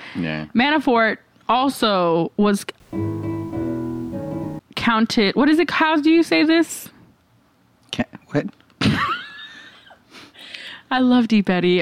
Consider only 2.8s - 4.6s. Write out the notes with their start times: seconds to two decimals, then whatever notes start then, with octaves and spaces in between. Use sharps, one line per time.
2.93 G#2 D#3 G#3 B3 E4
3.23 E4
3.52 E2 B2 G#3 B3 E4
4.12 E2 D#3 A3 C#4 D#4
4.31 E4
4.42 D#4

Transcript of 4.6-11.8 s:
counted. What is it? How do you say this? Ca what? I love Deep Eddy.